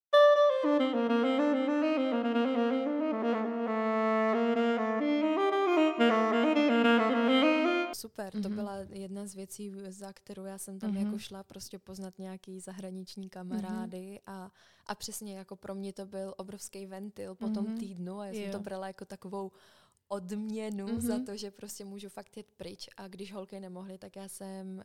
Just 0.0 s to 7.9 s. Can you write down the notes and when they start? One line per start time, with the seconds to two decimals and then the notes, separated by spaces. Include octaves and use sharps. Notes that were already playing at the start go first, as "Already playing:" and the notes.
0.13 D5
0.36 D5
0.50 C5
0.65 D4
0.80 C4
0.94 A#3
1.09 A#3
1.24 C4
1.39 D4
1.53 C4
1.68 D4
1.83 D#4
1.98 C4
2.13 A#3
2.23 A#3
2.34 A#3
2.45 C4
2.56 A#3
2.71 C4
2.86 D4
3.01 D#4
3.12 A3
3.23 A#3
3.34 A3
3.45 A#3
3.67 A3
4.34 A#3
4.55 A#3
4.78 A3
5.00 D4
5.22 D#4
5.37 G4
5.52 G4
5.67 F4
5.77 D#4
6.00 A#3
6.10 A3
6.32 A#3
6.45 D#4
6.55 D4
6.69 A#3
6.84 A#3
6.99 A3
7.10 C4
7.14 A#3
7.28 C4
7.43 D#4
7.65 F4